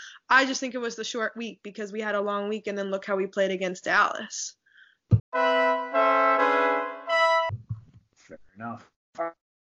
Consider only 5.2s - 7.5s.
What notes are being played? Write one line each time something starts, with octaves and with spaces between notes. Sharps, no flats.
C4 B4 E5 B5
C#4 A4 C5 E5
C#4 D4 G#4 B4 C5 E5
E5 B5